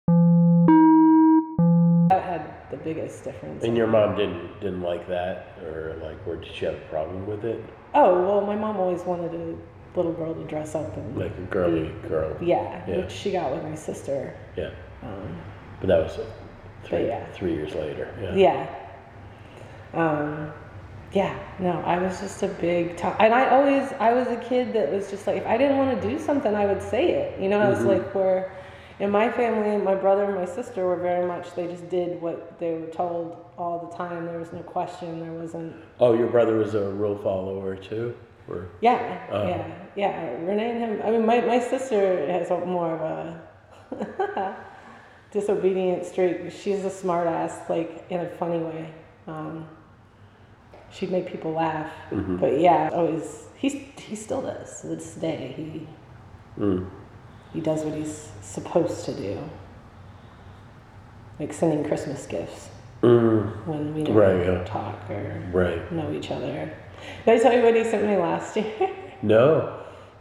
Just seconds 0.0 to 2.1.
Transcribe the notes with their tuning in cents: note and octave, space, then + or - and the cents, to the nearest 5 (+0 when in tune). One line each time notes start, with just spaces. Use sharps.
F3 -40
D#4 +40
F3 -45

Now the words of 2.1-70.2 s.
That had the biggest difference. And your mom didn't didn't like that, or like, or did she have a problem with it? Oh well, my mom always wanted a little girl to dress up and Like a girly girl. yeah, Yeah. which she got with my sister. Yeah. Um, But that was three yeah. three years later. Yeah. Yeah. Um, yeah, no, I was just a big time. And I always, I was a kid that was just like, if I didn't want to do something, I would say it. You know, I was Mm-hmm. like, where in my family, my brother and my sister were very much, they just did what they were told all the time. There was no question. There wasn't, Oh, your brother was a rule follower too, or yeah, Oh. yeah, yeah. Renee and him, I mean, my, my sister has more of a disobedient streak. She's a smart ass, like in a funny way. Um, she'd make people laugh. Mm-hmm. But yeah, always he's he still does to this day. He Mm. He does what he's supposed to do. Like sending Christmas gifts Mm. when we never Right, yeah. talk or right? know each other. Did I tell you what he sent me last year? No.